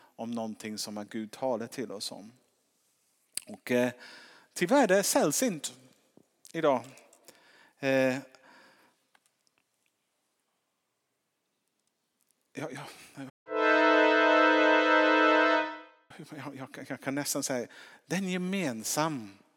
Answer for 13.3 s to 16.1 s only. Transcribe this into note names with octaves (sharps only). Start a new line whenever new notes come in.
D#4 A4 B4 C5 E5